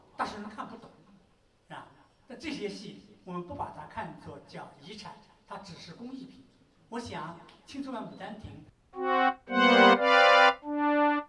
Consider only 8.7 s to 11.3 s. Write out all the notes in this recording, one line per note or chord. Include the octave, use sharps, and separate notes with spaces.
C4 F#4
G3 A#3 B3 C5 F#5
C4 B4 D5 F5
D4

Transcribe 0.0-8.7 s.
大学生看不懂。是吧那这些戏我们不把它看作叫遗产，它只是工艺品。我想青春版《牡丹亭》